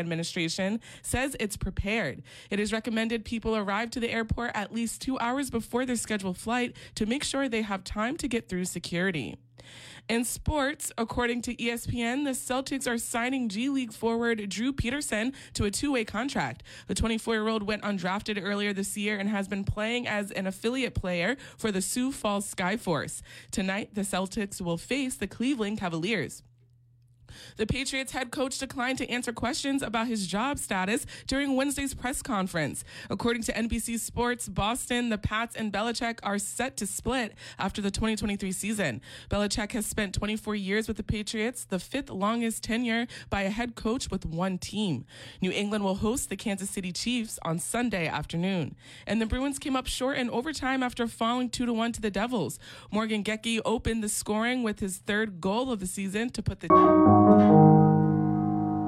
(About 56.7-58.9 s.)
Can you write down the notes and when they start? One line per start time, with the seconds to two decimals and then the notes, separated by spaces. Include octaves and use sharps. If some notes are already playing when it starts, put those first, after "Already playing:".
Already playing: F#3 D#4 C#6
56.84 D#4
57.06 G#2
57.27 G#3
57.49 D#3